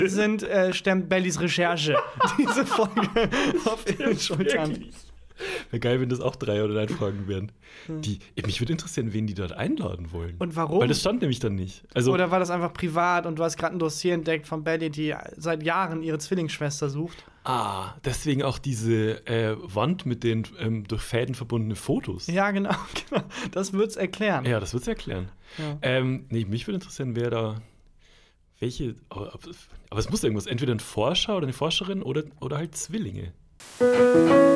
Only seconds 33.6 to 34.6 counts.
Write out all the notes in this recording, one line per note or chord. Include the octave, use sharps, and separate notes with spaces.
B3
B3
E3
C#4